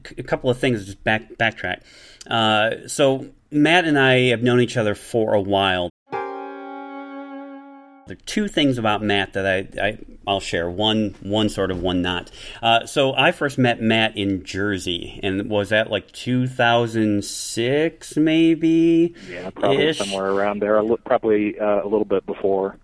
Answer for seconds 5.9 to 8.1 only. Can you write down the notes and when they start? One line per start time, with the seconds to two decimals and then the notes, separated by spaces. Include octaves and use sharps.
6.12 C#4 G4 A#4 C5 G5 G#5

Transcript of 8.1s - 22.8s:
There are two things about Matt that I, I will share. One one sort of, one not. Uh, so I first met Matt in Jersey, and was that like 2006, maybe? Yeah, probably Ish? somewhere around there. Probably uh, a little bit before.